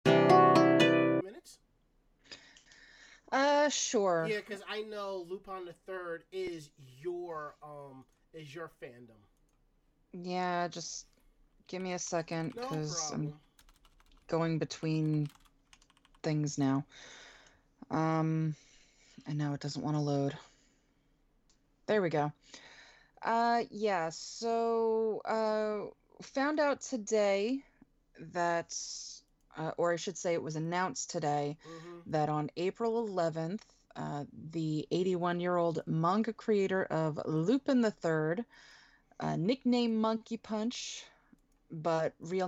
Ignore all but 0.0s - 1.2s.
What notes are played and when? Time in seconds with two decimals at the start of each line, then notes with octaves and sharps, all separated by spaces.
0.06 C3 E3 G3 D4
0.29 F#4
0.55 E4
0.80 B4 D5